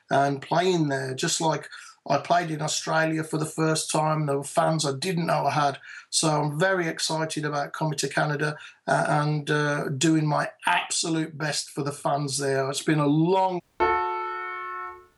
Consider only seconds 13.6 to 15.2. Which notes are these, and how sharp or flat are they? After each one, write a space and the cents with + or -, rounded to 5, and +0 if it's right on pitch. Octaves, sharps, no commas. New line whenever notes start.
F#4 -35 A4 +0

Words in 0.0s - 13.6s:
and playing there, just like I played in Australia for the first time. There were fans I didn't know I had. So I'm very excited about coming to Canada uh, and uh, doing my absolute best for the fans there. It's been a long,